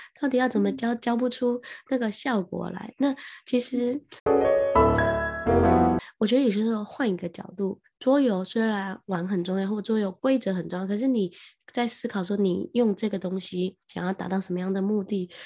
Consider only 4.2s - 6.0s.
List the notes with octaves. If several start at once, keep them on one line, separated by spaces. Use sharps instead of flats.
C#4 F#4 G#4 A4 B4 D5
C#5 D#5
D1 E4 A4 E5 B5 E6
E5 G#6
F1 A#3 B3 E4 G4
F3 G3 B3 E4 F#4 G4